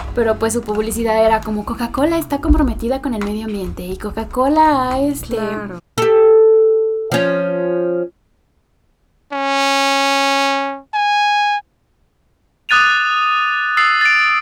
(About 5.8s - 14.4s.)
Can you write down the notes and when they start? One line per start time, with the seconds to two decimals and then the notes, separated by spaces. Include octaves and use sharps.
5.98 G4 A4
7.12 F3 C#4
9.32 C#4
10.94 G#5
12.69 D6 D#6 F#6 A6 D#7 F7
13.77 D#6 E6 A6 C7
14.01 A6 D7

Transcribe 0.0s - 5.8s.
Pero pues su publicidad era como Coca-Cola está comprometida con el medio ambiente y Coca-Cola ha, este,